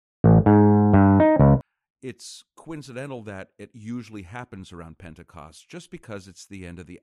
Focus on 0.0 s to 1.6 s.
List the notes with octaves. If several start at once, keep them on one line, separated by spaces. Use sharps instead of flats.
A1
G#2
G2
D#4
C#2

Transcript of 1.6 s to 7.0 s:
it's coincidental that it usually happens around Pentecost just because it's the end of the